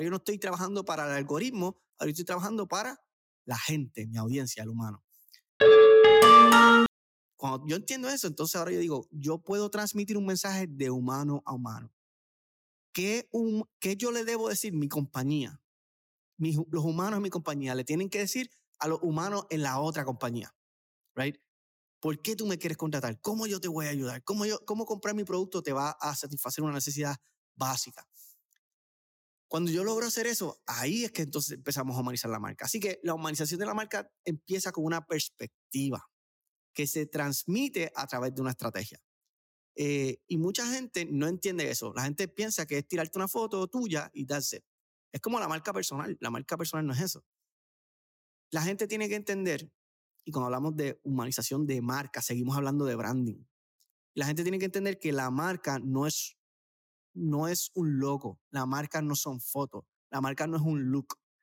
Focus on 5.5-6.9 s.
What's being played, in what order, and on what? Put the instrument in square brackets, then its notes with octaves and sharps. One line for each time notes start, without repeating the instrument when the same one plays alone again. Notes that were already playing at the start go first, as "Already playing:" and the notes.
[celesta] A4 [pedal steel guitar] C#5 D6
[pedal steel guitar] G#4
[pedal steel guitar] A#3 G4 [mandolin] D5
[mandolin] A#4 [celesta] E6 F6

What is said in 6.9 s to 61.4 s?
Cuando yo entiendo eso, entonces ahora yo digo, yo puedo transmitir un mensaje de humano a humano. ¿Qué, qué yo le debo decir mi compañía? los humanos en mi compañía le tienen que decir a los humanos en la otra compañía. Right? ¿Por qué tú me quieres contratar? ¿Cómo yo te voy a ayudar? ¿Cómo, yo, cómo comprar mi producto te va a satisfacer una necesidad básica? Cuando yo logro hacer eso, ahí es que entonces empezamos a humanizar la marca. Así que la humanización de la marca empieza con una perspectiva que se transmite a través de una estrategia. Eh, y mucha gente no entiende eso. La gente piensa que es tirarte una foto tuya y darse. Es como la marca personal. La marca personal no es eso. La gente tiene que entender, y cuando hablamos de humanización de marca, seguimos hablando de branding. La gente tiene que entender que la marca no es, no es un logo, la marca no son fotos, la marca no es un look,